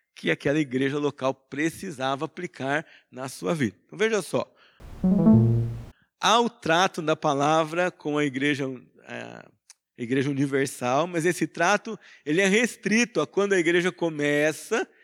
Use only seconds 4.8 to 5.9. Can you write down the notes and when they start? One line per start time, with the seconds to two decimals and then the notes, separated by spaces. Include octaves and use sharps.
5.04 F#3
5.11 G#3
5.18 E3
5.26 A3
5.33 A#2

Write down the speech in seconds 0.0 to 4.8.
que aquela igreja local precisava aplicar na sua vida. Então veja só,